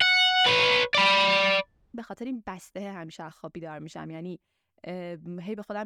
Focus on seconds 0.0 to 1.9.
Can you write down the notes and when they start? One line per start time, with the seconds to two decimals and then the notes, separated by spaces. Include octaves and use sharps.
0.01 F#5
0.46 B4 C#5
0.95 D5 B5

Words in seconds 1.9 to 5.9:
به خاطر این بسته همیشه خواب بیدار میشم. یعنی هی به خودم